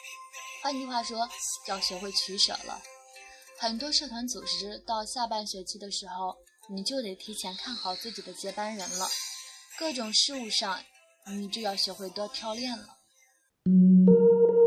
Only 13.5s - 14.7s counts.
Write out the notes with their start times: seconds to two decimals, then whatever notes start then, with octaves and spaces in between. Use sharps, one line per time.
13.66 F#3
14.07 A#4
14.49 A#4